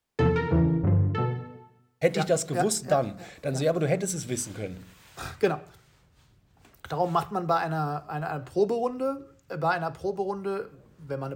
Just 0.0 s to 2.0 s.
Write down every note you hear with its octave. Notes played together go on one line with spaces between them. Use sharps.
E2 C3 F3 A4
A#4
E2 C#3 E3
G2 D3 F3
B2 A4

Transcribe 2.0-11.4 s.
Hätte ich das gewusst, dann. Dann so, ja, aber du hättest es wissen können. Genau. Darum macht man bei einer, einer, einer Proberunde, äh, bei einer Proberunde, wenn man eine